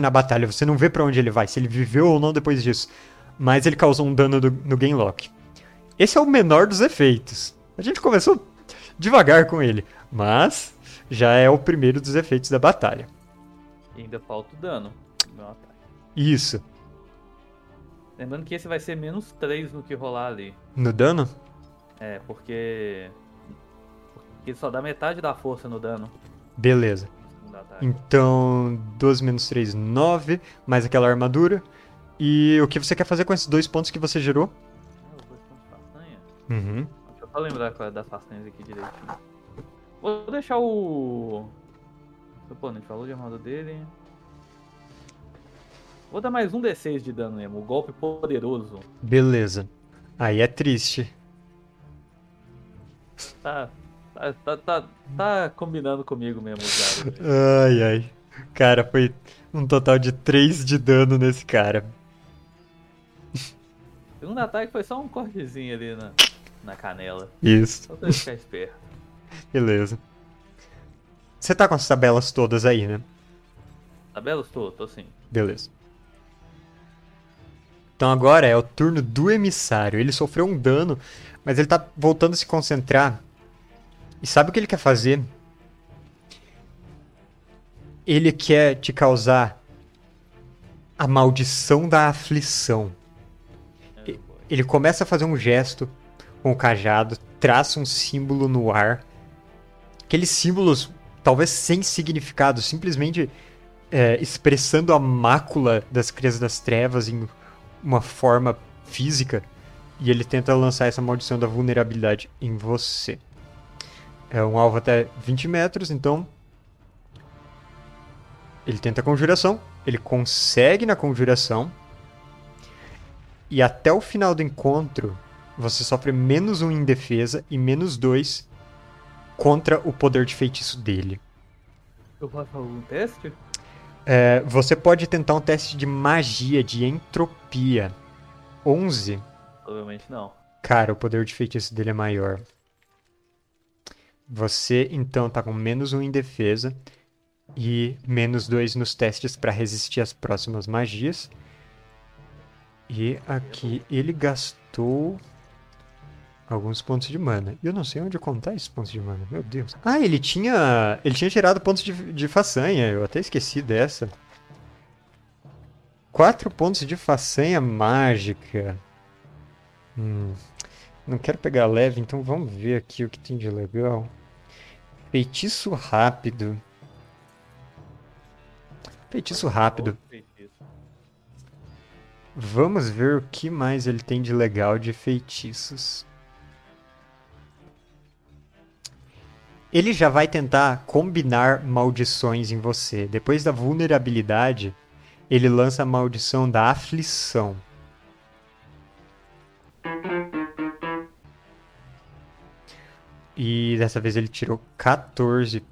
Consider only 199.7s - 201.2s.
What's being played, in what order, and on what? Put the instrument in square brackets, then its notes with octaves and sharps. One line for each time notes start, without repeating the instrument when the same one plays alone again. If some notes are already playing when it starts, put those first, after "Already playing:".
[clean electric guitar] E3
F#3
F3
D#3
D#3
E3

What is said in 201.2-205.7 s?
E dessa vez ele tirou 14